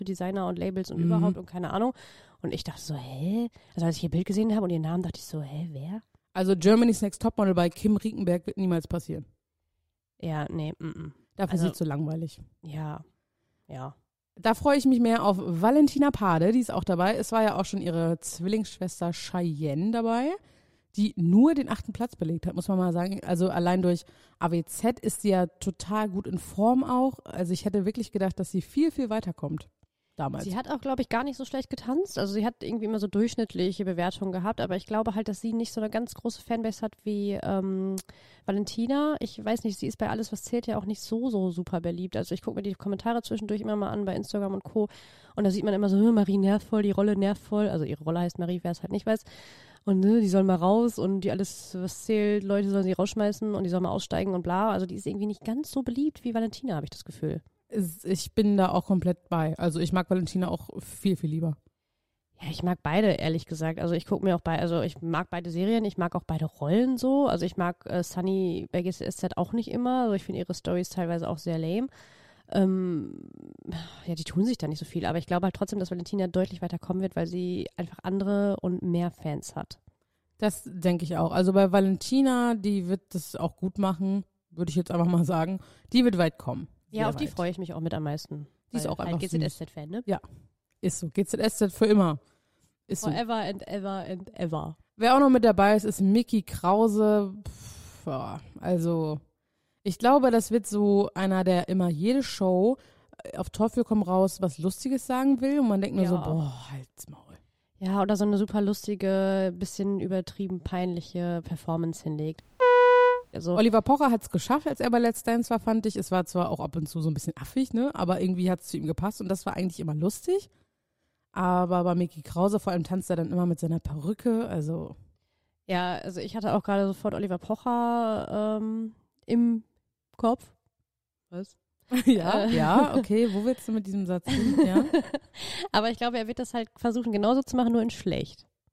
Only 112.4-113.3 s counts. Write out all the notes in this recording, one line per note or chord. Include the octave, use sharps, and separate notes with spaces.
B4